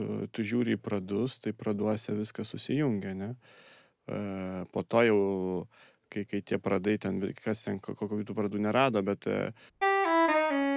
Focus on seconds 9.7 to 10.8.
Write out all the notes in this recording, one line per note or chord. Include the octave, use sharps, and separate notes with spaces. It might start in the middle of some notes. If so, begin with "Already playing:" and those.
G4
E4
D#4
C#4